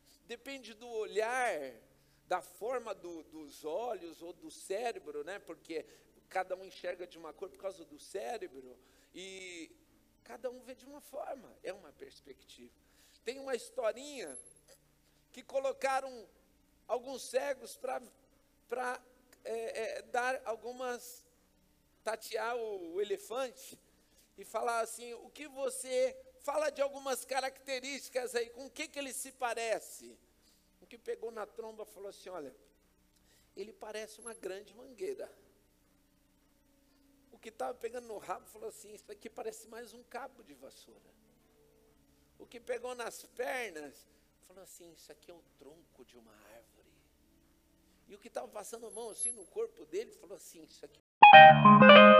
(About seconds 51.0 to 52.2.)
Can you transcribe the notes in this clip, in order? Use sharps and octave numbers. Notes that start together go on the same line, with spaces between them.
G#5
D2 D#5 G5
D2
G#3
G#3 C5
D5
C5 D#5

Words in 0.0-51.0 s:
Depende do olhar, da forma do, dos olhos ou do cérebro, né? Porque cada um enxerga de uma cor por causa do cérebro e cada um vê de uma forma. É uma perspectiva. Tem uma historinha que colocaram alguns cegos para é, é, dar algumas tatear o, o elefante e falar assim: o que você fala de algumas características aí, com o que, que ele se parece? O que pegou na tromba falou assim: olha, ele parece uma grande mangueira. O que estava pegando no rabo falou assim: isso aqui parece mais um cabo de vassoura. O que pegou nas pernas falou assim: isso aqui é o tronco de uma árvore. E o que estava passando a mão assim no corpo dele falou assim: isso aqui